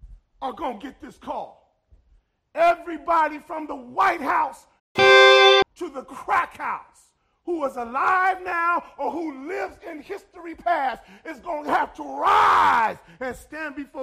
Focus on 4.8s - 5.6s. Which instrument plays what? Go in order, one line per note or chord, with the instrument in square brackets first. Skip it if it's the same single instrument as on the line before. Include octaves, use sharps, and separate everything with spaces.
[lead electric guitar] G4 [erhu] C5